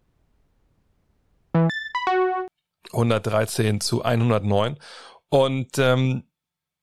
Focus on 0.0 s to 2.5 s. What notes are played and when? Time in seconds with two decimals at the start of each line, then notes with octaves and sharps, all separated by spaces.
1.55 E3
1.70 A6
1.95 B5
2.07 F#4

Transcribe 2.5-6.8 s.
113 zu 109 und ähm,